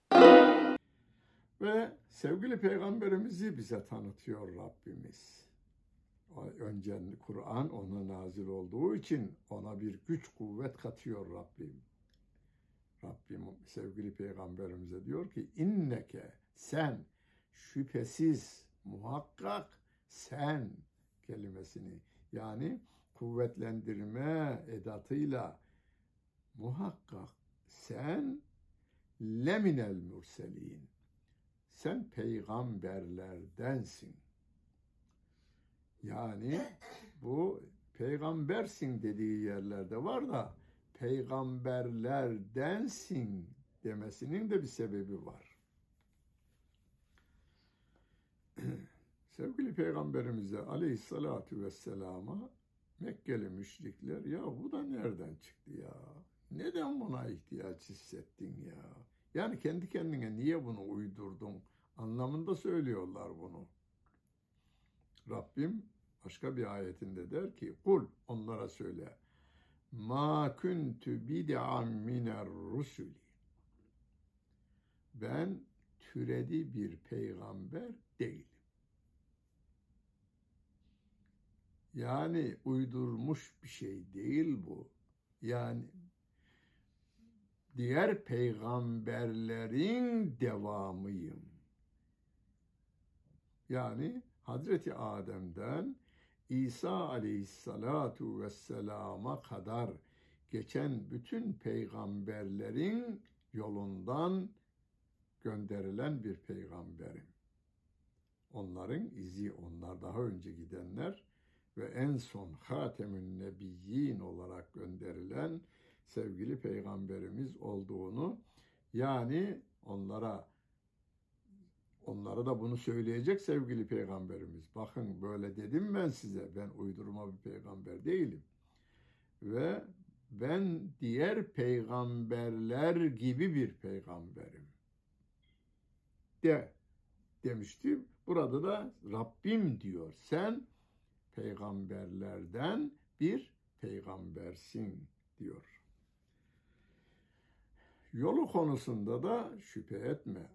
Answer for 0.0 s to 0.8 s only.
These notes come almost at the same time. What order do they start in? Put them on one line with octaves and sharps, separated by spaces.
G4 F4 C4 B4 D#4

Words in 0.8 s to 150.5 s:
Ve sevgili peygamberimizi bize tanıtıyor Rabbimiz. Önce Kur'an ona nazil olduğu için ona bir güç kuvvet katıyor Rabbim. Rabbim sevgili peygamberimize diyor ki inneke sen şüphesiz muhakkak sen kelimesini yani kuvvetlendirme edatıyla muhakkak sen leminel murselin sen peygamberlerdensin. Yani bu peygambersin dediği yerlerde var da peygamberlerdensin demesinin de bir sebebi var. Sevgili Peygamberimize aleyhissalatu vesselama Mekkeli müşrikler ya bu da nereden çıktı ya? Neden buna ihtiyaç hissettin ya? Yani kendi kendine niye bunu uydurdun anlamında söylüyorlar bunu. Rabbim başka bir ayetinde der ki kul onlara söyle ma kuntu bid'an miner rusuli ben türedi bir peygamber değilim. Yani uydurmuş bir şey değil bu. Yani diğer peygamberlerin devamıyım. Yani Hazreti Adem'den İsa aleyhissalatu vesselama kadar geçen bütün peygamberlerin yolundan gönderilen bir peygamberim. Onların izi, onlar daha önce gidenler ve en son Hatemün Nebiyyin olarak gönderilen sevgili peygamberimiz olduğunu yani onlara onlara da bunu söyleyecek sevgili peygamberimiz. Bakın böyle dedim ben size. Ben uydurma bir peygamber değilim. Ve ben diğer peygamberler gibi bir peygamberim. De demişti. Burada da Rabbim diyor. Sen peygamberlerden bir peygambersin diyor. Yolu konusunda da şüphe etme.